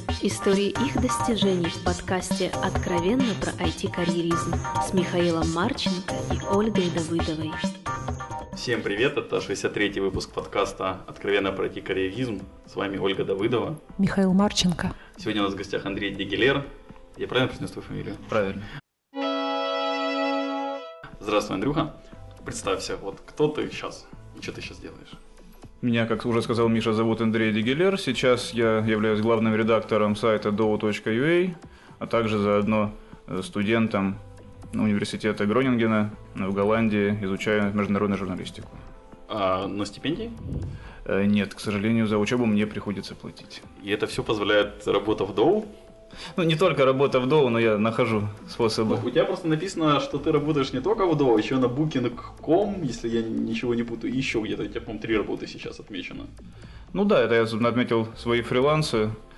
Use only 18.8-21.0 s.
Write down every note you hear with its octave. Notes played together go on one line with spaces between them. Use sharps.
C#4 B4 E5